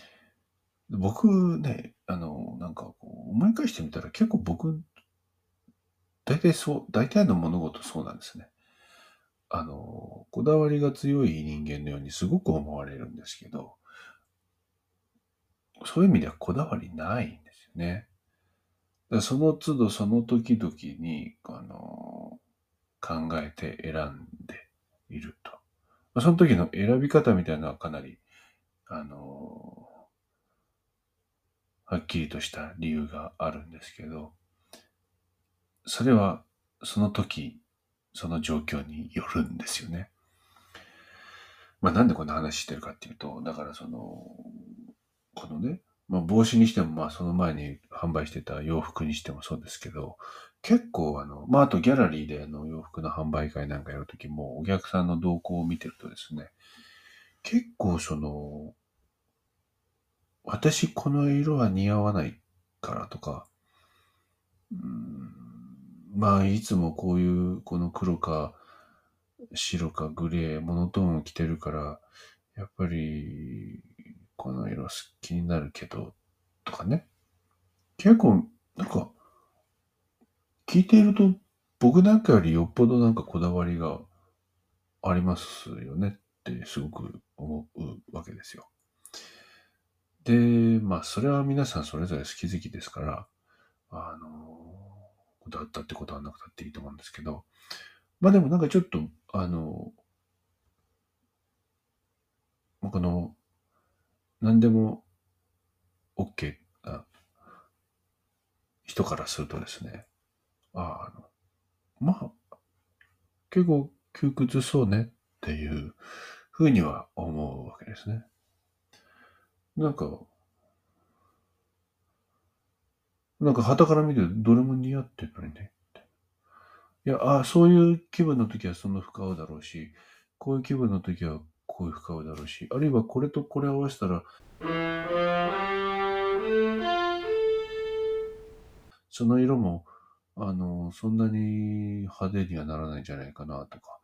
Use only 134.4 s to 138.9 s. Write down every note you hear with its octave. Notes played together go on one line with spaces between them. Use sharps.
E3
F3
G3
A3
F4
A4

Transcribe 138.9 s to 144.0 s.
その色も、あの、そんなに派手にはならないんじゃないかなとか、